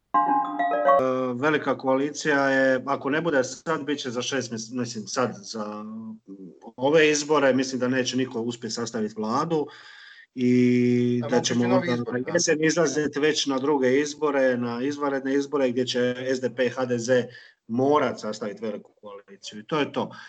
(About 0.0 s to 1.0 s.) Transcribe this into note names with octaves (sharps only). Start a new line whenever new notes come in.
D4 F5 C6
C#4 D4 F4
D#6
F5
A#4 D5
C#5 F5 C#6